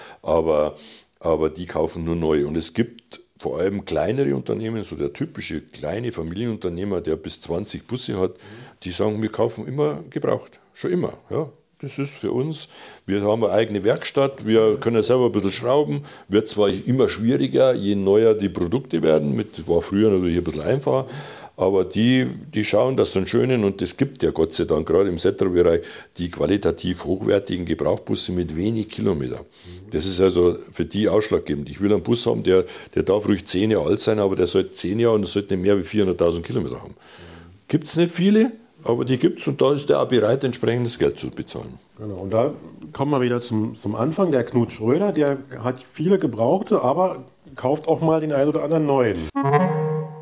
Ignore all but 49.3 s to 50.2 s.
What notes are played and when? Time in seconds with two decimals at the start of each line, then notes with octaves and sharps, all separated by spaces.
49.36 C#4
49.43 C#3
49.51 D3
49.58 F#3
49.66 D#3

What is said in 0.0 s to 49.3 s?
Aber, aber die kaufen nur neu. Und es gibt vor allem kleinere Unternehmen, so der typische kleine Familienunternehmer, der bis 20 Busse hat, die sagen, wir kaufen immer gebraucht. Schon immer. Ja. Das ist für uns, wir haben eine eigene Werkstatt, wir können selber ein bisschen schrauben, wird zwar immer schwieriger, je neuer die Produkte werden, mit, war früher natürlich ein bisschen einfacher, aber die, die schauen, dass so einen schönen, und das gibt ja Gott sei Dank gerade im Setterbereich, die qualitativ hochwertigen Gebrauchbusse mit wenig Kilometer. Das ist also für die ausschlaggebend. Ich will einen Bus haben, der, der darf ruhig zehn Jahre alt sein, aber der sollte zehn Jahre und sollte nicht mehr wie 400.000 Kilometer haben. Gibt es nicht viele, aber die gibt es und da ist der auch bereit, entsprechendes Geld zu bezahlen. Genau, und da kommen wir wieder zum, zum Anfang. Der Knut Schröder, der hat viele Gebrauchte, aber kauft auch mal den einen oder anderen neuen.